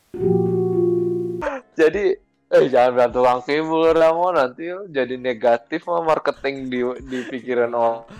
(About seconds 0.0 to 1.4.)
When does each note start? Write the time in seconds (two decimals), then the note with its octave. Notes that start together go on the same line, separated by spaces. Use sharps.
0.14 F#4
0.20 A#2 F3 A#3 G4
0.46 F#4
0.73 F4
0.98 E4